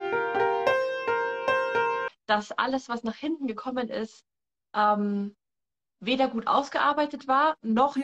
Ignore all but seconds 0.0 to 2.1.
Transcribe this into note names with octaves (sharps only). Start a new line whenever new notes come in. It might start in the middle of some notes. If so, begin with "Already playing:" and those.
Already playing: F4 G4
A#4
G4
A#4
C5
A#4
C5
A#4